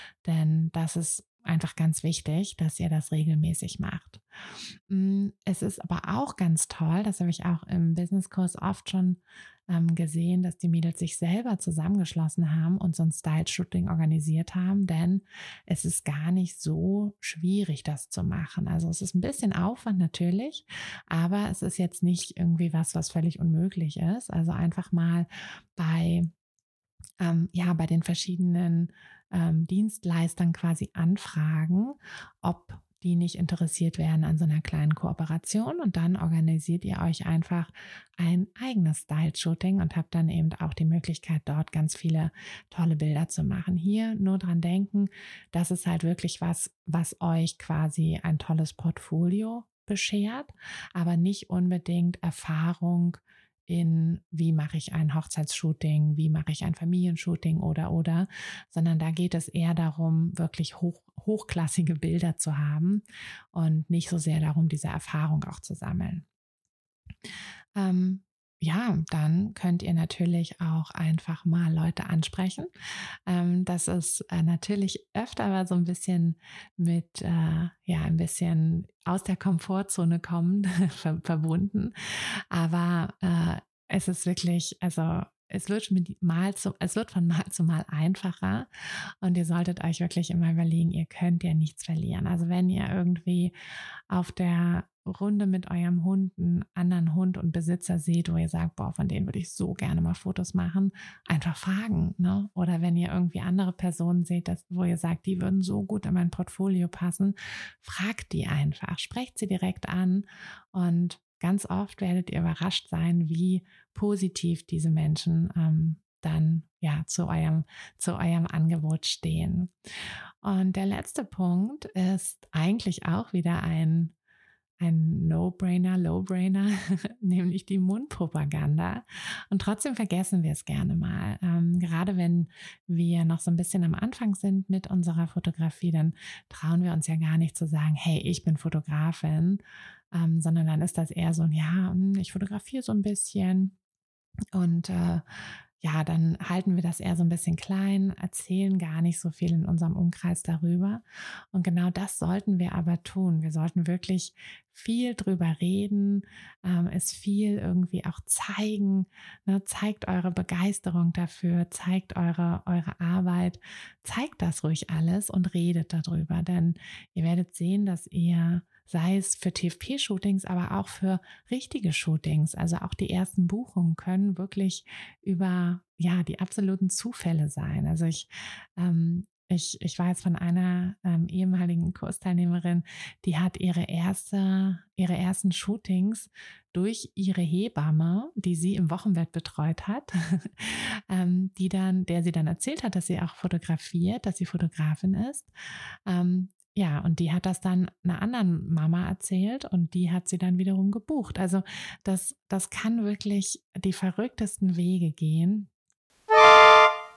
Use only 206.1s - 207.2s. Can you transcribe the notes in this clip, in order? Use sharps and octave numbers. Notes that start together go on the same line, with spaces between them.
A4 D#5 F5 C6 D6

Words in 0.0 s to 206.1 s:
denn das ist einfach ganz wichtig, dass ihr das regelmäßig macht. Mm, es ist aber auch ganz toll, das habe ich auch im Businesskurs oft schon ähm, gesehen, dass die Mädels sich selber zusammengeschlossen haben und so ein Style-Shooting organisiert haben, denn es ist gar nicht so schwierig, das zu machen. Also es ist ein bisschen Aufwand natürlich, aber es ist jetzt nicht irgendwie was, was völlig unmöglich ist. Also einfach mal bei ähm, ja, bei den verschiedenen ähm, Dienstleistern quasi anfragen, ob die nicht interessiert wären an so einer kleinen Kooperation und dann organisiert ihr euch einfach ein eigenes Style-Shooting und habt dann eben auch die Möglichkeit, dort ganz viele tolle Bilder zu machen. Hier nur dran denken, das ist halt wirklich was, was euch quasi ein tolles Portfolio beschert, aber nicht unbedingt Erfahrung in, wie mache ich ein Hochzeitsshooting, wie mache ich ein Familienshooting oder oder, sondern da geht es eher darum, wirklich hoch, hochklassige Bilder zu haben und nicht so sehr darum, diese Erfahrung auch zu sammeln. Ähm, ja, dann könnt ihr natürlich auch einfach mal Leute ansprechen. Ähm, das ist äh, natürlich öfter aber so ein bisschen mit, äh, ja, ein bisschen aus der Komfortzone kommen, verbunden. Aber äh, es ist wirklich, also es wird mal zu, es wird von Mal zu Mal einfacher und ihr solltet euch wirklich immer überlegen, ihr könnt ja nichts verlieren. Also wenn ihr irgendwie auf der Runde mit eurem Hund einen anderen Hund und Besitzer seht, wo ihr sagt, boah, von denen würde ich so gerne mal Fotos machen, einfach fragen. Ne? Oder wenn ihr irgendwie andere Personen seht, dass, wo ihr sagt, die würden so gut in mein Portfolio passen, fragt die einfach, sprecht sie direkt an und ganz oft werdet ihr überrascht sein, wie positiv diese Menschen ähm, dann ja zu eurem zu eurem Angebot stehen. Und der letzte Punkt ist eigentlich auch wieder ein ein No-Brainer, Low-Brainer, nämlich die Mundpropaganda. Und trotzdem vergessen wir es gerne mal. Ähm, gerade wenn wir noch so ein bisschen am Anfang sind mit unserer Fotografie, dann trauen wir uns ja gar nicht zu sagen, hey, ich bin Fotografin, ähm, sondern dann ist das eher so, ja, hm, ich fotografiere so ein bisschen. Und äh, ja, dann halten wir das eher so ein bisschen klein, erzählen gar nicht so viel in unserem Umkreis darüber. Und genau das sollten wir aber tun. Wir sollten wirklich viel drüber reden, ähm, es viel irgendwie auch zeigen. Ne? Zeigt eure Begeisterung dafür, zeigt eure, eure Arbeit, zeigt das ruhig alles und redet darüber. Denn ihr werdet sehen, dass ihr sei es für TFP-Shootings, aber auch für richtige Shootings. Also auch die ersten Buchungen können wirklich über ja die absoluten Zufälle sein. Also ich ähm, ich, ich weiß von einer ähm, ehemaligen Kursteilnehmerin, die hat ihre erste, ihre ersten Shootings durch ihre Hebamme, die sie im Wochenbett betreut hat, ähm, die dann, der sie dann erzählt hat, dass sie auch fotografiert, dass sie Fotografin ist, ähm, ja, und die hat das dann einer anderen Mama erzählt und die hat sie dann wiederum gebucht. Also das, das kann wirklich die verrücktesten Wege gehen.